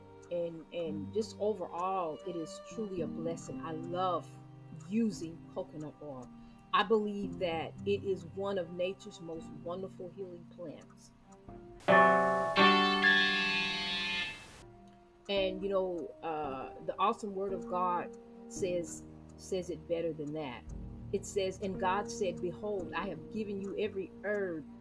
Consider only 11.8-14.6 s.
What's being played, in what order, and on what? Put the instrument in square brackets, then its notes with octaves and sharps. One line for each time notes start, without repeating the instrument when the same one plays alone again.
[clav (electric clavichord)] C3 F#3 [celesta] D5 A6 [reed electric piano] E5 G#5 C#6
[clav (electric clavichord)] G3 D4 F#4 [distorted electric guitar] A4 [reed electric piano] C#6
[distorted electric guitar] F5 A5 [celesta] G#6 A6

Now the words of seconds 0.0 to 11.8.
and and just overall, it is truly a blessing. I love using coconut oil. I believe that it is one of nature's most wonderful healing plants.